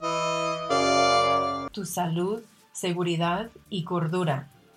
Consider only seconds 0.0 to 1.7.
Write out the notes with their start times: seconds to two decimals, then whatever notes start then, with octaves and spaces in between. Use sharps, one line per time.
0.02 E3 D#5
0.70 F#2 C#3 D5 F5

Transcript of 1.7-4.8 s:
tu salud, seguridad y cordura.